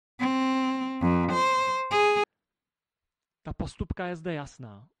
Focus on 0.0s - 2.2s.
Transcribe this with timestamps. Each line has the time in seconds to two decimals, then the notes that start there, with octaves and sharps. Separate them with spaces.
0.20 C4
1.01 F2
1.33 C5
1.91 G#4